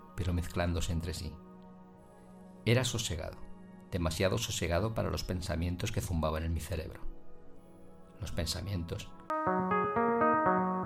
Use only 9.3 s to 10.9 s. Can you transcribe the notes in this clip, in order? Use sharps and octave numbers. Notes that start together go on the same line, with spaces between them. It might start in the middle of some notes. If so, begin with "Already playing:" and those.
Already playing: D#4
F#3
G#4
A#3
D#4
F#3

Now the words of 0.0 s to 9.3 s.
pero mezclándose entre sí. Era sosegado, demasiado sosegado para los pensamientos que zumbaban en mi cerebro. Los pensamientos